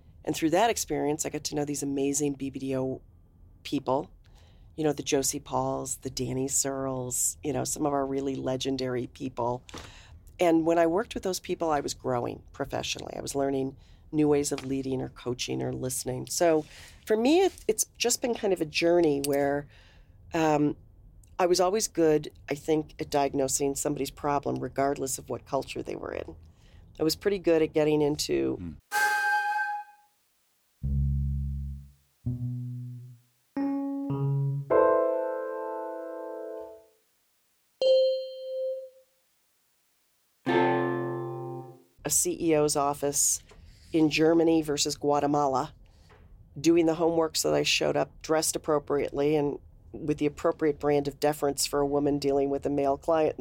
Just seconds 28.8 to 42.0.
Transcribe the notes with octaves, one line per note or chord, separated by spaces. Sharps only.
G#5 G6
C#2
B2
C#4
C#3
E4 A4 B4 C5 D5 C6
C5
C3 F4 A4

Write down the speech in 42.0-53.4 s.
a CEO's office in Germany versus Guatemala, doing the homework so that I showed up dressed appropriately and with the appropriate brand of deference for a woman dealing with a male client in